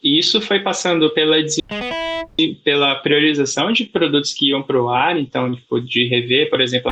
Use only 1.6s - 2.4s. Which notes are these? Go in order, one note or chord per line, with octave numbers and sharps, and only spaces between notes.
G#3
B3
E4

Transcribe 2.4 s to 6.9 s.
pela priorização de produtos que iam para o ar, então tipo, de rever, por exemplo,